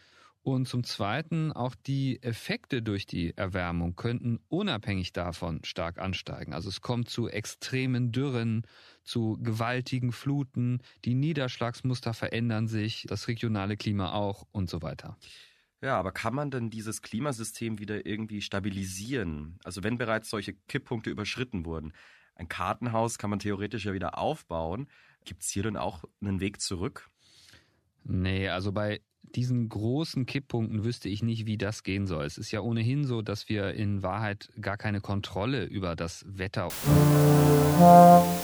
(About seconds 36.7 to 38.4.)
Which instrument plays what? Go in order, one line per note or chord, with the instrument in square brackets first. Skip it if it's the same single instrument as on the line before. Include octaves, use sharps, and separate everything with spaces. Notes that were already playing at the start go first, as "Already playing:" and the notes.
[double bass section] F2 D3
[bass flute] F3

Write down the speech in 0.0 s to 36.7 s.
Und zum Zweiten, auch die Effekte durch die Erwärmung könnten unabhängig davon stark ansteigen. Also es kommt zu extremen Dürren, zu gewaltigen Fluten, die Niederschlagsmuster verändern sich, das regionale Klima auch und so weiter. Ja, aber kann man denn dieses Klimasystem wieder irgendwie stabilisieren? Also wenn bereits solche Kipppunkte überschritten wurden, ein Kartenhaus kann man theoretisch ja wieder aufbauen. Gibt es hier denn auch einen Weg zurück? Nee, also bei diesen großen Kipppunkten wüsste ich nicht, wie das gehen soll. Es ist ja ohnehin so, dass wir in Wahrheit gar keine Kontrolle über das Wetter